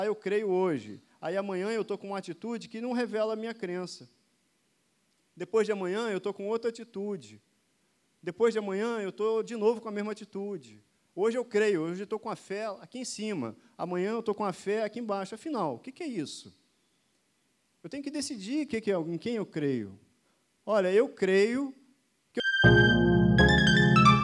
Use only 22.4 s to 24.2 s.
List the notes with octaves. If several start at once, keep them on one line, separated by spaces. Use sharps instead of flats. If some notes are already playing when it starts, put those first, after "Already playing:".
Already playing: G6
C2 A#2 F3 G#3
D2 C3 F3 G#3 G#6
A6
G#6
G6
A6
E6
D6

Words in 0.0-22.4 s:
eu creio hoje. Aí amanhã eu estou com uma atitude que não revela a minha crença. Depois de amanhã eu estou com outra atitude. Depois de amanhã eu estou de novo com a mesma atitude. Hoje eu creio, hoje eu estou com a fé aqui em cima. Amanhã eu estou com a fé aqui embaixo. Afinal, o que, que é isso? Eu tenho que decidir que que é, em quem eu creio. Olha, eu creio que